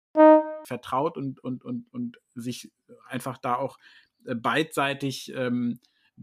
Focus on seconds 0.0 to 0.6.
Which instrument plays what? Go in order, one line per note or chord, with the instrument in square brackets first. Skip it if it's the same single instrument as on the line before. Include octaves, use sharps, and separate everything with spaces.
[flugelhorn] D#4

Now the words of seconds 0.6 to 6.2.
vertraut und und und und sich einfach da auch äh, beidseitig ähm,